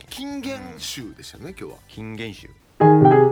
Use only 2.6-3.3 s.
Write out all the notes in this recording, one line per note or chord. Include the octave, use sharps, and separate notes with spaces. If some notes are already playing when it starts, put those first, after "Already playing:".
D#3 G#4 G#5
C3 G5
G#4 G#5